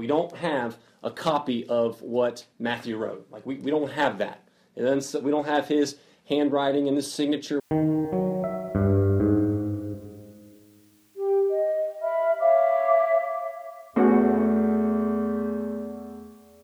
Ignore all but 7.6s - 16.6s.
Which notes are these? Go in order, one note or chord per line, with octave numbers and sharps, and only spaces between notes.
D#3
F#3
E5
G2
G#2
G4
D#5
E5 B5 F6
C#5 E5 F5 D6
E2 A3 B3 C#4 F#4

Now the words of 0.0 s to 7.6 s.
We don't have a copy of what Matthew wrote. Like we, we don't have that. And then we don't have his handwriting and his signature.